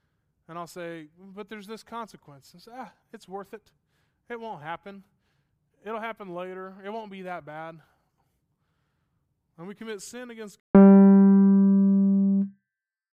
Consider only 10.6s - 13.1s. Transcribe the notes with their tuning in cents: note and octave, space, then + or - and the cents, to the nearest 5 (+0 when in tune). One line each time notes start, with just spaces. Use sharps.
G3 +0